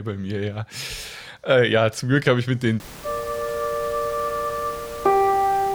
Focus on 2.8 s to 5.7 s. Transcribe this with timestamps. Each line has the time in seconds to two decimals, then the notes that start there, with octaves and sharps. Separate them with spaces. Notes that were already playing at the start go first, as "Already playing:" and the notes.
3.04 A#4 D5 D6
5.05 G4